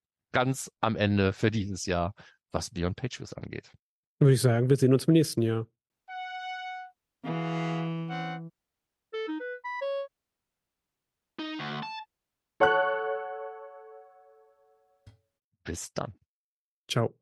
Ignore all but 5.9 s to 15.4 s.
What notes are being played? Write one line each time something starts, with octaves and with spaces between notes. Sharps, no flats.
F#5
E3 F#4 G#4 F5
C4 C#4 F#5
A4
D#4
B4
B5
C#5
D#4
D2
A5
A4 C#5 F#5 A5 C#6 F#6